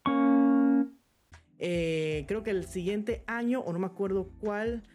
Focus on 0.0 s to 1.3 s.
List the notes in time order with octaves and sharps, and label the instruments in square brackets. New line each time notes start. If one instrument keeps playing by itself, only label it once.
[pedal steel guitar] A#3 C#4 C#6